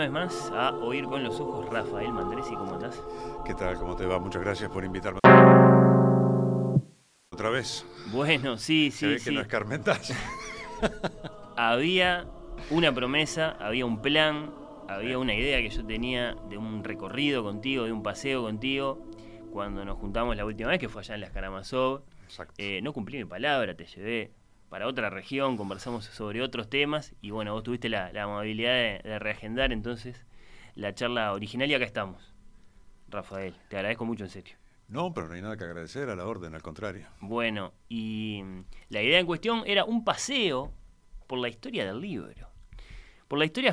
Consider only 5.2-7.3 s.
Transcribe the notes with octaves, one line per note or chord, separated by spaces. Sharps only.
C3 F#3 G#3 C4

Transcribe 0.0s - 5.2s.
vez más a Oír con los ojos, Rafael Mandresi, ¿cómo estás? ¿Qué tal? ¿Cómo te va? Muchas gracias por invitarme